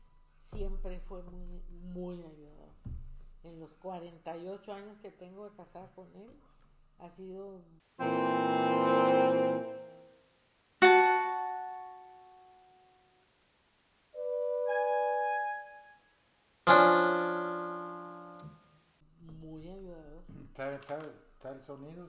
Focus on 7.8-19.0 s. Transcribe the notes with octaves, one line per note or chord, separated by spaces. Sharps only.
A#2 E3 C4
F#4 A5
B4 D5
G#5
F3 C#4 D4